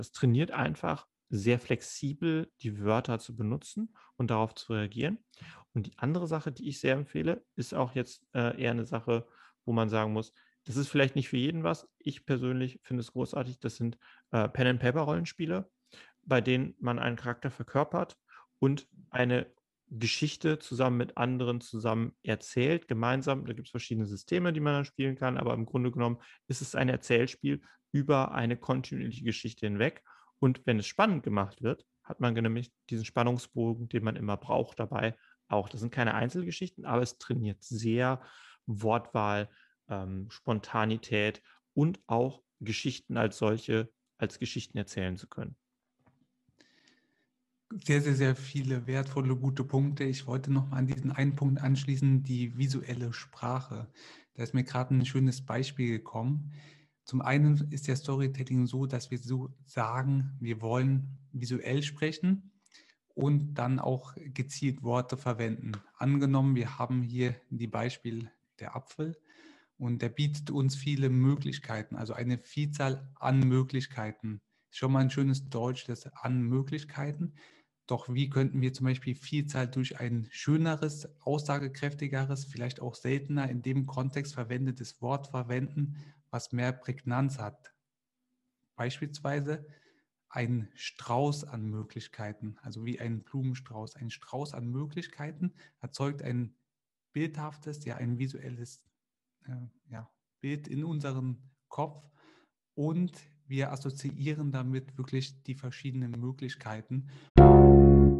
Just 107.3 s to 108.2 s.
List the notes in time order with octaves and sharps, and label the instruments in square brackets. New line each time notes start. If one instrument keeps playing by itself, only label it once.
[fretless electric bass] C#2 [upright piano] F4 F#4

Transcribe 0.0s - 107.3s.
Das trainiert einfach sehr flexibel die Wörter zu benutzen und darauf zu reagieren. Und die andere Sache, die ich sehr empfehle, ist auch jetzt äh, eher eine Sache, wo man sagen muss, das ist vielleicht nicht für jeden was. Ich persönlich finde es großartig. Das sind äh, Pen-and-Paper-Rollenspiele, bei denen man einen Charakter verkörpert und eine Geschichte zusammen mit anderen zusammen erzählt, gemeinsam. Da gibt es verschiedene Systeme, die man dann spielen kann, aber im Grunde genommen ist es ein Erzählspiel über eine kontinuierliche Geschichte hinweg. Und wenn es spannend gemacht wird, hat man nämlich diesen Spannungsbogen, den man immer braucht, dabei auch. Das sind keine Einzelgeschichten, aber es trainiert sehr Wortwahl, ähm, Spontanität und auch Geschichten als solche, als Geschichten erzählen zu können sehr, sehr, sehr viele wertvolle, gute Punkte. Ich wollte noch mal an diesen einen Punkt anschließen, die visuelle Sprache. Da ist mir gerade ein schönes Beispiel gekommen. Zum einen ist der Storytelling so, dass wir so sagen, wir wollen visuell sprechen und dann auch gezielt Worte verwenden. Angenommen, wir haben hier die Beispiel der Apfel und der bietet uns viele Möglichkeiten, also eine Vielzahl an Möglichkeiten. Schon mal ein schönes Deutsch, das an Möglichkeiten. Doch wie könnten wir zum Beispiel Vielzahl durch ein schöneres, aussagekräftigeres, vielleicht auch seltener in dem Kontext verwendetes Wort verwenden, was mehr Prägnanz hat? Beispielsweise ein Strauß an Möglichkeiten, also wie ein Blumenstrauß. Ein Strauß an Möglichkeiten erzeugt ein bildhaftes, ja ein visuelles äh, ja, Bild in unserem Kopf und wir assoziieren damit wirklich die verschiedenen Möglichkeiten